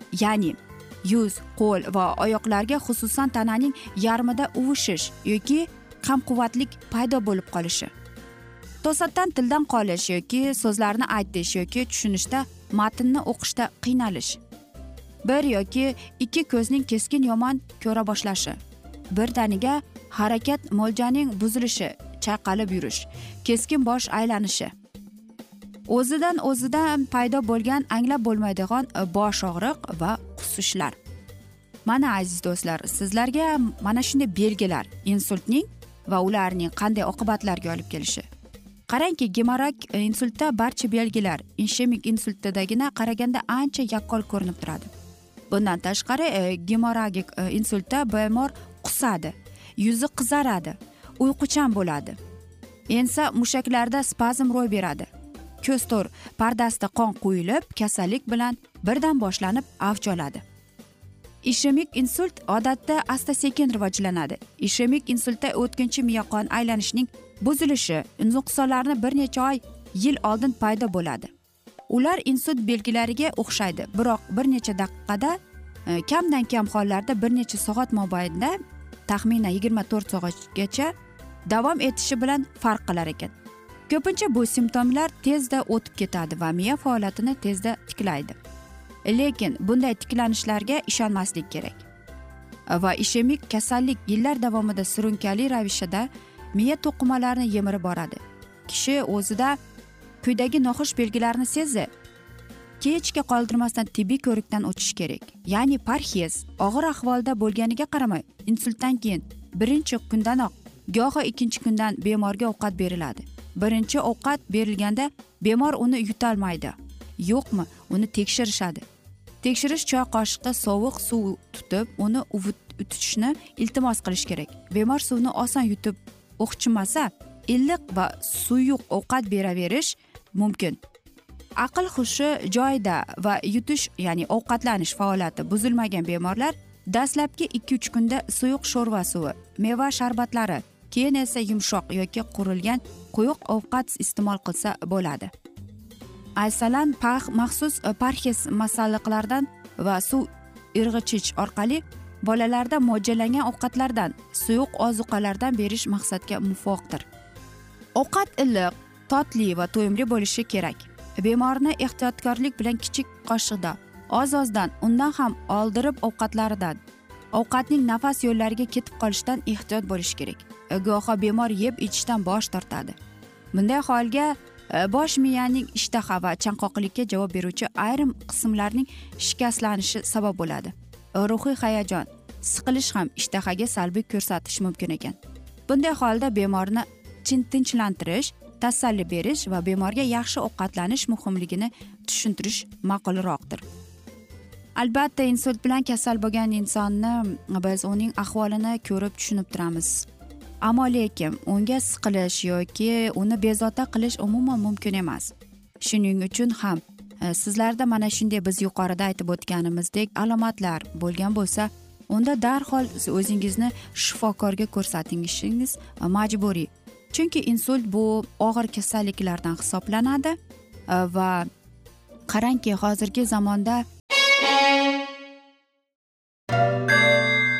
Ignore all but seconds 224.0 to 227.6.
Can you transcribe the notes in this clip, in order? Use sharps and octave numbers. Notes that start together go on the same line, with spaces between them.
C#5
C#4
B2 G3 F5
A3 D5 G6 G#6 C7